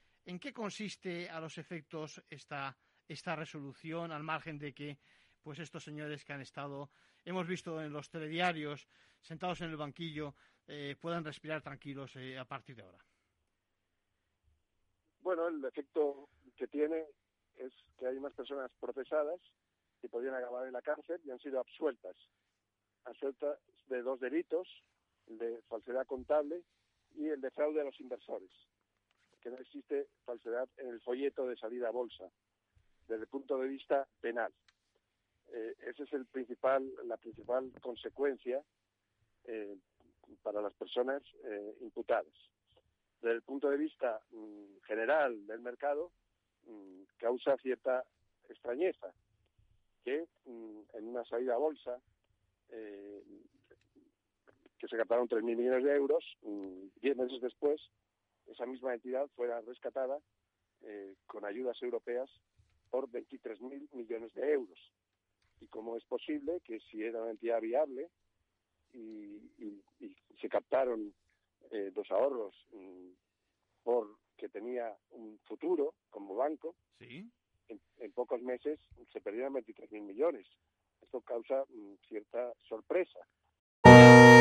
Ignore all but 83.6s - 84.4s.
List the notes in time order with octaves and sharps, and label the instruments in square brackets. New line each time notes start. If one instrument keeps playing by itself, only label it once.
[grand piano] B2 [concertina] A#4 A#5